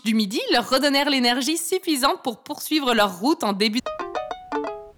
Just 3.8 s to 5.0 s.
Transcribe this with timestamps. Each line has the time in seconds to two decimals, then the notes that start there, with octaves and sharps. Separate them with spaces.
3.86 D#5
3.99 F4 G4
4.15 D5 D#5 F#5
4.31 F#5
4.52 D4 A4
4.64 G#4 E5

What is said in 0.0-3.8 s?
du midi leur redonnèrent l'énergie suffisante pour poursuivre leur route en début